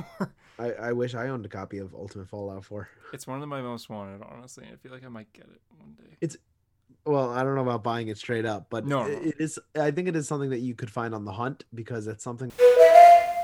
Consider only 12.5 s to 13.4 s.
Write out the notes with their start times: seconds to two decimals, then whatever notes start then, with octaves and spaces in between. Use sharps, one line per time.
12.60 B4
12.78 E5
12.93 F5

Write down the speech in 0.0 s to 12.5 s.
more. I, I wish I owned a copy of Ultimate Fallout 4. It's one of my most wanted, honestly. I feel like I might get it one day. Well, I don't know about buying it straight up, but No, it is. I think it is something that you could find on the hunt because it's something